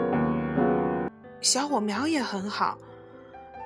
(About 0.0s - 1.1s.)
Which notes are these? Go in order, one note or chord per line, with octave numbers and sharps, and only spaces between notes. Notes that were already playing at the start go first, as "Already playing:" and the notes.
Already playing: D#2 C#3 F#3 B3 F4 A#4 C#5
D#2
C#3 F#3 B3 F4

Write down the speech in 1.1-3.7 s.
小火苗也很好，